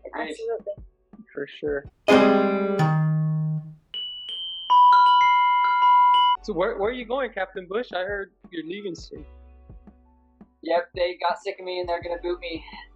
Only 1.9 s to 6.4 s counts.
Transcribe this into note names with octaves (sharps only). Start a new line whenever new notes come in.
G3 G#3 C4 G#4 D#5
D#3
F#7
G7
B5
F6
F#7
C7
F6
B5
F#7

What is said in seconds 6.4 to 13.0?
So where, where are you going, Captain Bush? I heard you're leaving soon. Yep, they got sick of me and they're gonna boot me.